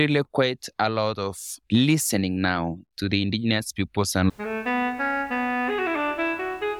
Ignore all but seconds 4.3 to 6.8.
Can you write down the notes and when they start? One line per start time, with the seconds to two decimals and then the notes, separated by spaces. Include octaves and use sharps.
4.39 G#3
4.45 A3
4.66 B3
4.99 C#4
5.31 B3
5.69 G#4
5.79 F#4
5.87 E4
5.95 D4
6.18 E4
6.39 F#4
6.61 G#4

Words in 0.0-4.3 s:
really quite a lot of listening now to the indigenous peoples and